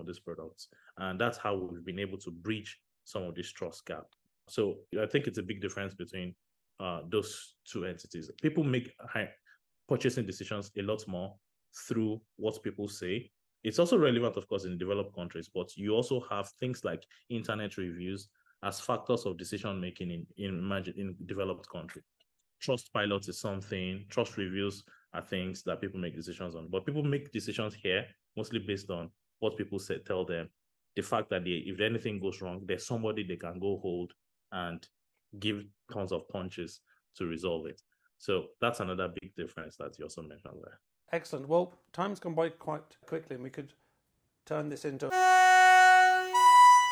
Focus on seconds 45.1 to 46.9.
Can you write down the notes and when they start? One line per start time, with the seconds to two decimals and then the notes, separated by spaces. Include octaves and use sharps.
45.11 F#4
46.34 B5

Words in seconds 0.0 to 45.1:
of these products. And that's how we've been able to breach some of this trust gap. So I think it's a big difference between uh, those two entities. People make high purchasing decisions a lot more through what people say. It's also relevant, of course, in developed countries, but you also have things like internet reviews as factors of decision making in in, in developed country. Trustpilot is something. Trust reviews are things that people make decisions on, but people make decisions here mostly based on what people say, tell them. The fact that they, if anything goes wrong, there's somebody they can go hold and give tons of punches to resolve it. So that's another big difference that you also mentioned there. Excellent. Well, time's gone by quite quickly, and we could turn this into